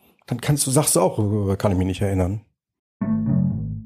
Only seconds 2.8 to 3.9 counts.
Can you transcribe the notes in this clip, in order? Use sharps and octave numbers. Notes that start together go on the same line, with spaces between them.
G#1 A3
F#2 C#3
G#1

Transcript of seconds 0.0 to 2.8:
dann kannst du, sagst du auch, äh, kann ich mich nicht erinnern.